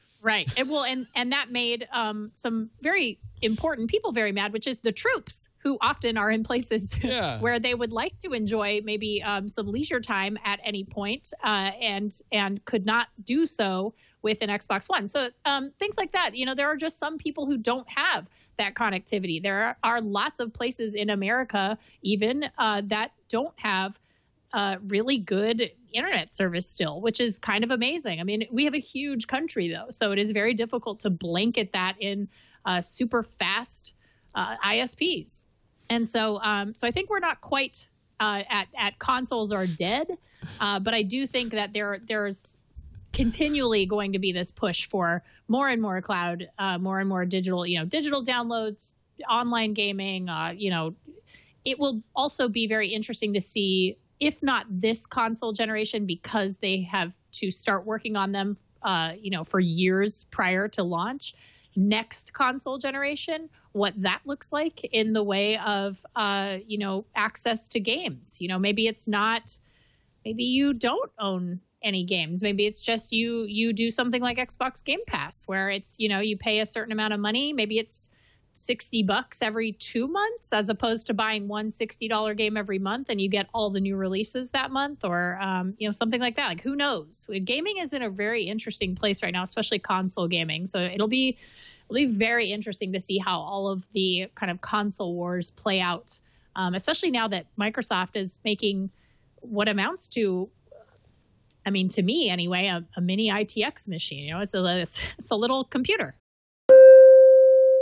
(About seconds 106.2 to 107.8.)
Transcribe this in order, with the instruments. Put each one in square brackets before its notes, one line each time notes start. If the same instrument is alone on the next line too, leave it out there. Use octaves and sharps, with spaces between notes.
[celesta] C5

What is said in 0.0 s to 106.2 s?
Right. And well, and and that made um, some very important people very mad, which is the troops, who often are in places Yeah. where they would like to enjoy maybe um, some leisure time at any point, uh, and and could not do so with an Xbox One. So um, things like that. You know, there are just some people who don't have that connectivity. There are, are lots of places in America, even uh, that don't have uh, really good internet service still, which is kind of amazing. I mean, we have a huge country though, so it is very difficult to blanket that in uh, super fast uh, ISPs. And so, um, so I think we're not quite uh, at at consoles are dead, uh, but I do think that there there's continually going to be this push for more and more cloud, uh, more and more digital, you know, digital downloads, online gaming. Uh, you know, it will also be very interesting to see if not this console generation because they have to start working on them uh, you know for years prior to launch next console generation what that looks like in the way of uh, you know access to games you know maybe it's not maybe you don't own any games. Maybe it's just you you do something like xbox game pass where it's you know you pay a certain amount of money. Maybe it's 60 bucks every two months as opposed to buying one $60 game every month and you get all the new releases that month or um, you know something like that. Like who knows? Gaming is in a very interesting place right now especially console gaming. So it'll be it'll be very interesting to see how all of the kind of console wars play out um, especially now that microsoft is making what amounts to I mean, to me anyway, a, a mini ITX machine. You know, it's a it's, it's a little computer.